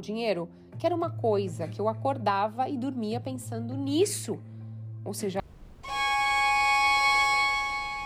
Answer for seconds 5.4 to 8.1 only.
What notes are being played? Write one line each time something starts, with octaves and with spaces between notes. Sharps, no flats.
G#5 C#6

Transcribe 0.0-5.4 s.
o dinheiro? Que era uma coisa que eu acordava e dormia pensando nisso. Ou seja,